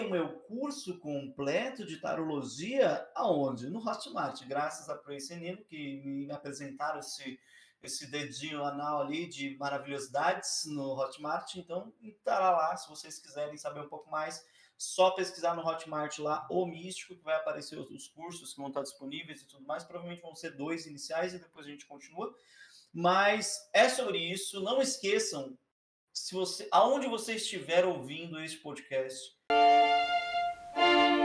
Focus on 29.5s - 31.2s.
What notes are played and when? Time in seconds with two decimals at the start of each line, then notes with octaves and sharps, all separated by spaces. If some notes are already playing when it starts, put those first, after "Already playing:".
Already playing: D4 A4 F5
30.76 D4 F4 A4 F5